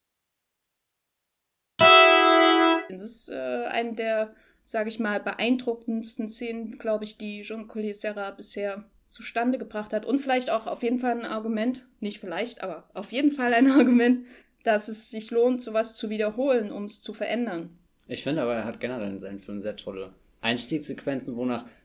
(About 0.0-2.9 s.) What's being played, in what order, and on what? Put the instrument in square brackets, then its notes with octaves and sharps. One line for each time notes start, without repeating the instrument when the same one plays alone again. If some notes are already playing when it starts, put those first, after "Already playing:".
[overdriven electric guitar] E4 [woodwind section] F#4 G#4 E5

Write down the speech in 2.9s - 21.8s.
Und das ist äh, eine der sage ich mal, beeindruckendsten Szenen, glaube ich, die Jean Collier Serra bisher zustande gebracht hat. Und vielleicht auch auf jeden Fall ein Argument, nicht vielleicht, aber auf jeden Fall ein Argument, dass es sich lohnt, sowas zu wiederholen, um es zu verändern. Ich finde aber, er hat generell in seinen Filmen sehr tolle Einstiegssequenzen, wonach